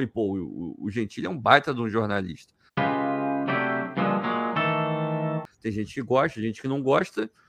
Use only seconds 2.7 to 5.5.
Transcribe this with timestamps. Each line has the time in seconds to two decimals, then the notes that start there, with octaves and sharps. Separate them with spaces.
2.77 C#3 G#3 F4 G4 B4
3.47 C3 F#3 A3 D4 E4 G4
3.97 G2 A#2 D3 F3 G#3
4.23 A#2 F#3 G#3
4.56 D#3 E3 A3 A4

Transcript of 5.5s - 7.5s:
Tem gente que gosta, gente que não gosta,